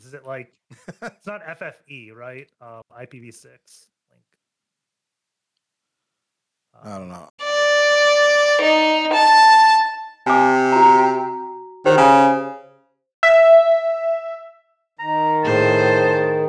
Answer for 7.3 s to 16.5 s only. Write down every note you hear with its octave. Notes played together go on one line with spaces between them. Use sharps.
D5
D#4
A5
C3 G#5 D6
F#4 A#5
D#3 G4 C5
C#3
E5
D#3 A#5
A2 G#4 C5 A5